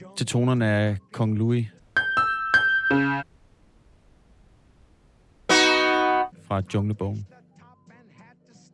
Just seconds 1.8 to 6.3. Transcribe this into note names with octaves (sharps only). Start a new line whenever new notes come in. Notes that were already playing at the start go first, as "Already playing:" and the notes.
G6
E6
G6
C#3
B3 D#4 F#4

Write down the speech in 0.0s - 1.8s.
til tonerne af Kong Louis